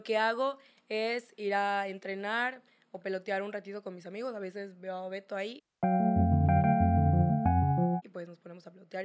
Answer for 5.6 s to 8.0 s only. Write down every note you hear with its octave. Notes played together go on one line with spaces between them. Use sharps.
F#3 F5 G5
A3
F2
D3
F#3 F5 G5
A3 F5 G5
F2
D3
F3
A3
F2 F#5 G#5
C#3
F3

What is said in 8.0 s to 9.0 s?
y pues nos ponemos a pelotear